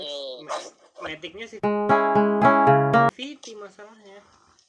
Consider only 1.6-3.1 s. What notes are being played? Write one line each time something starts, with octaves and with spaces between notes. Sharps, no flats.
G#3
C#4 E4 G#4
G#3
C#4 E4 G#4
C#3
A#3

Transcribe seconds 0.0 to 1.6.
Hmm. Matic-nya si